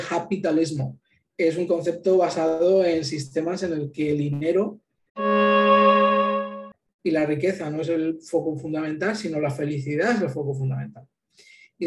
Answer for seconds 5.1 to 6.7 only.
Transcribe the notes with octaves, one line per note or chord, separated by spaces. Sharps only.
G#3 C#5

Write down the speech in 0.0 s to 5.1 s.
capitalismo. Es un concepto basado en sistemas en el que el dinero